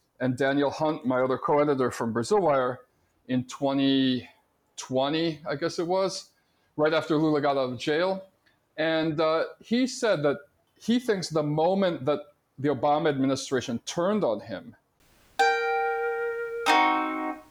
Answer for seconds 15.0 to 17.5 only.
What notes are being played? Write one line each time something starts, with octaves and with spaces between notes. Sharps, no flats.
A#4 G5
C4 D#4 F#4